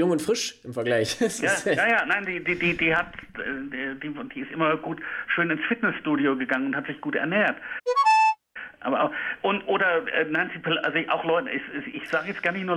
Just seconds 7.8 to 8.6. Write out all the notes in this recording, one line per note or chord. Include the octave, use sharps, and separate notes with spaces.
B4
C#6
A5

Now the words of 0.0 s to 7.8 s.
jung und frisch im Vergleich. ja, ja, ja, nein, die, die, die, die hat, äh, die, die ist immer gut schön ins Fitnessstudio gegangen und hat sich gut ernährt.